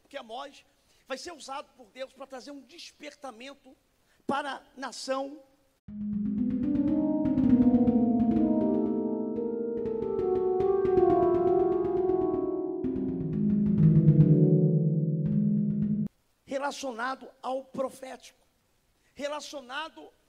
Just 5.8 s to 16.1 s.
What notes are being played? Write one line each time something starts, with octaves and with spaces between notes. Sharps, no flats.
G#3
G#3
F#3
C4
B3
C4
D4
C#4
D#4
C4
C4
A#3
B3
B3
A#3
A3
A3
E4
D#4
G4
A4
A4
A#4
G#4
A4
G4
F#4
F#4
G4
F#4
F4
E4
F4
F#4
G4
G#4
G#4
F#4
F#4
E4
D#4
C#4
C4
G3
F3
D#3
G#3
F#3
F3
D#3
E3
D3
D3
F#3
G#3
G3
G#3
G#3
A3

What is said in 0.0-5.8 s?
Porque Amós vai ser usado por Deus para trazer um despertamento para a nação